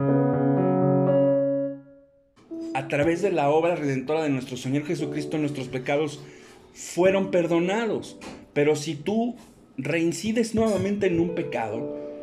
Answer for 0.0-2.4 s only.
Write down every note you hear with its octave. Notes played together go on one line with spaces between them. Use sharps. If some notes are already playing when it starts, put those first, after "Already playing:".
Already playing: C#3
B3
C#3
F#3
C#3
C#4